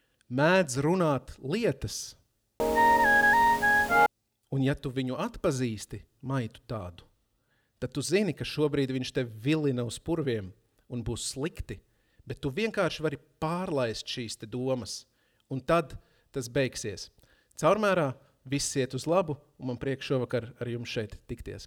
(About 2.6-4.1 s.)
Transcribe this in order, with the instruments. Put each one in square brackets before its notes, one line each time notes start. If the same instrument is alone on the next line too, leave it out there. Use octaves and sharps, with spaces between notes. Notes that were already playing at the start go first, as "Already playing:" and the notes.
Already playing: [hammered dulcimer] C#3 A#3 D#4 C#5
[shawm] A#5
A#5
G#5
G#5
A#5
G#5
[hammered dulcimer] D#3 C#4 A#4 C#5 [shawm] F5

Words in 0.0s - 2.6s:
mēdz runāt lietas,